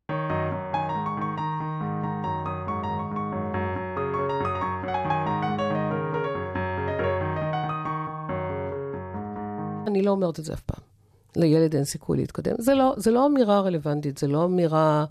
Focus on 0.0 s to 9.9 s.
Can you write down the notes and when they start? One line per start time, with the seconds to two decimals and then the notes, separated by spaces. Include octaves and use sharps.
0.09 D#3 C#5
0.30 F#2 D#5
0.52 F#2
0.73 D#3 G#5
0.89 A#5
0.95 G#2
1.06 C#6
1.17 D#3 C#6
1.38 D#3 A#5
1.60 D#3
1.81 G#2
2.03 D#3 A#5
2.24 F#2 A#5
2.46 F#2 D#6
2.67 G#2 C#6
2.83 A#5
2.89 D#3
2.99 C#6
3.11 G#2 C#6
3.32 F#2
3.54 F#2
3.76 F#2
3.96 C#3 D#6
4.14 C#6
4.19 C#3
4.29 A#5
4.40 F#2 D#6
4.55 A#5
4.61 F#2 C#6
4.83 F#2 F#5
4.94 G#5
5.05 D#3
5.10 G#5
5.26 G#2 A#5
5.42 F#5
5.48 G#2
5.58 C#5
5.70 D#3 D#5
5.90 C#3 A#4
6.12 C#3 A#4
6.24 C#5
6.35 F#2
6.55 F#2
6.78 C#3
6.88 D#5
6.99 F#2 A#4
7.04 C#5
7.21 D#3
7.36 D#5
7.41 D#3
7.53 F#5
7.63 D#3
7.69 D#6
7.85 D#3 C#6
8.07 D#3
8.29 F#2
8.50 C#3
8.72 C#3
8.93 F#2
9.14 G#2
9.36 G#2
9.58 D#3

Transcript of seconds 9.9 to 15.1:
אני לא אומרת את זה אף פעם. לילד אין סיכוי להתקדם. זה לא, זה לא אמירה רלוונטית, זה לא אמירה...